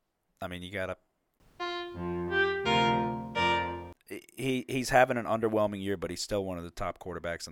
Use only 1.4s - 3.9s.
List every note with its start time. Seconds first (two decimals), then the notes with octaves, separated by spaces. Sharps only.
1.60 F4
1.95 F2 F3
2.30 G4
2.65 D2 C3 F3 F4 A#4
3.35 F2 F3 A#4 D5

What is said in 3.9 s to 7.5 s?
He he's having an underwhelming year, but he's still one of the top quarterbacks in